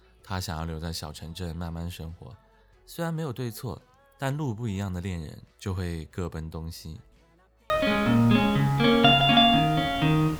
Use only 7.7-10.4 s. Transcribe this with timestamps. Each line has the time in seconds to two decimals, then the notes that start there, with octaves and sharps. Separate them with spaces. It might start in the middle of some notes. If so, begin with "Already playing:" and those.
Already playing: D#5
7.82 G#3 C#4
8.06 A#2
8.31 G#3 C#4
8.55 C#3
8.80 A#3 C#4
9.04 C#3 F5
9.21 F5
9.29 A#3 C#4
9.37 F5
9.53 D#3
9.77 C#4
10.02 D#3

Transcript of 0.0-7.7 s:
他想要留在小城镇慢慢生活。虽然没有对错，但路不一样的恋人就会各奔东西。